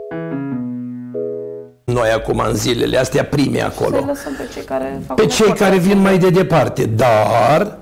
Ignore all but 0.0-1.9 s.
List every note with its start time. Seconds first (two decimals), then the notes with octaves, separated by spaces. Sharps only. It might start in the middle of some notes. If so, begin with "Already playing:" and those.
Already playing: G#4 B4 E5
0.11 E3
0.31 C#3
0.52 B2
1.14 E4 G#4 B4 D#5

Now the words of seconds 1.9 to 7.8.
noi acum în zilele astea prime acolo. Să lăsăm pe cei care fac Pe cei care vin mai de departe. Dar